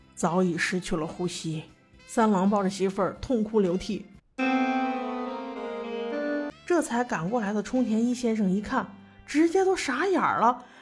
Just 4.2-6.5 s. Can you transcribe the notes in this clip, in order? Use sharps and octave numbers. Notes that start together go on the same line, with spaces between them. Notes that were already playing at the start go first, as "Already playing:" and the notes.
A3 B3 C4
A3 B3
A#3 C4
G#3 A#3
G#3 A#3
A3 B3 D4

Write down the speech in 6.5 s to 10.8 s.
这才赶过来的冲田一先生一看，直接都傻眼了。